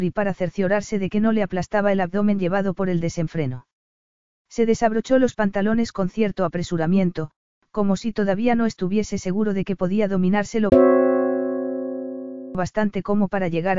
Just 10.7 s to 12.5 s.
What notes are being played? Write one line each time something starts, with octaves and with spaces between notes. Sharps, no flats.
C4 F#4 C5 C#5 E5